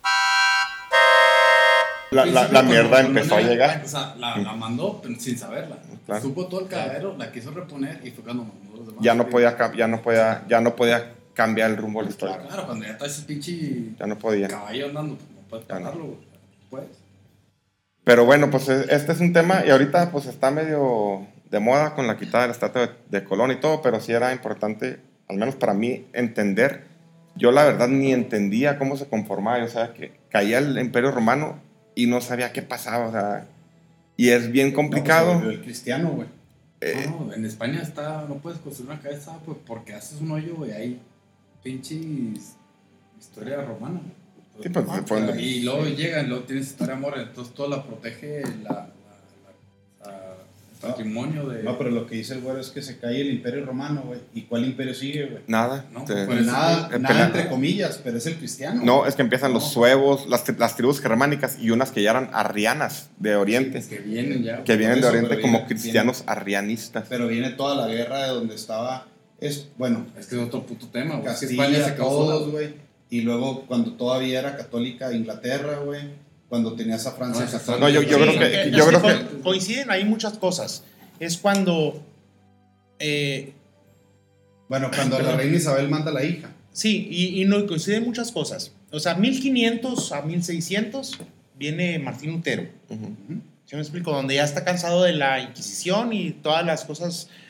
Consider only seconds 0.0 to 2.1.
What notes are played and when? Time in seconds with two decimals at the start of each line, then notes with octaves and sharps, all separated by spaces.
0.05 G5 B5 C#6 E6 F6
0.92 C5 C#5 D#5 E5 A#5 C6